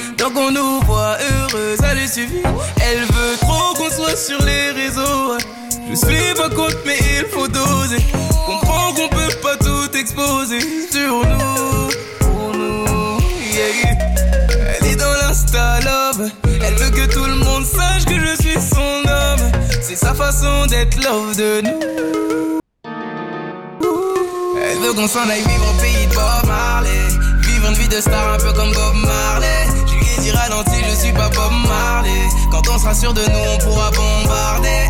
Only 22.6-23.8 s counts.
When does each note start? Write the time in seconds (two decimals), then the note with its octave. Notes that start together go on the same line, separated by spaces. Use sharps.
22.84 D#3 A3 A#3 D#4 A4
23.01 F#3
23.17 F3
23.33 F#3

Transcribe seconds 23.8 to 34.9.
Elle veut qu'on s'en aille vivre au pays de Bob Marley. Vivre une vie de star un peu comme Bob Marley. Je lui ai dit ralenti, je suis pas Bob Marley. Quand on sera sûr de nous, on pourra bombarder.